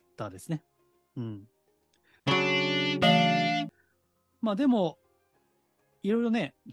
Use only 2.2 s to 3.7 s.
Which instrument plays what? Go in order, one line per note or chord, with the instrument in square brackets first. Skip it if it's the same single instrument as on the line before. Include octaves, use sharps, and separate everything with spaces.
[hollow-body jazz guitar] C#3 F#3 [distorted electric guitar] D4
[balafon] E3 A3 D#5 [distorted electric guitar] D4 [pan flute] F5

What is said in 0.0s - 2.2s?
たですね。うん。